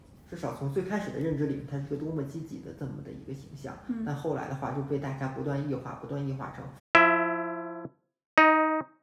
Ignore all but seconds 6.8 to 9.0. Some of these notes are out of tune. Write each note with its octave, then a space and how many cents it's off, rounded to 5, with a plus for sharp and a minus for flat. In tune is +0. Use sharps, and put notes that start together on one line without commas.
F3 +5 E4 +25 E5 +0
D#4 +10 D#5 -10